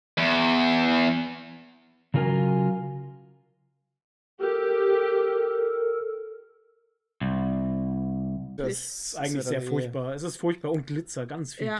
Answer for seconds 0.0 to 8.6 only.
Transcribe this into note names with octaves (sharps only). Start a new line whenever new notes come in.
E2
C#3 F#3 F4 A#4 G#5
G4 A4 A#4
C2